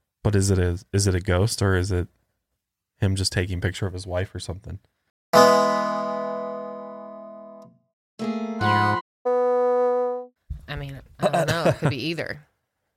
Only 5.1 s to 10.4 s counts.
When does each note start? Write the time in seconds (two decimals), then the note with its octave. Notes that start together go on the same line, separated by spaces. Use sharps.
5.34 E3 G#3 B3
8.19 A3 A#3 G#4
8.61 G#2 F3 F#5 B5 C6
9.26 B3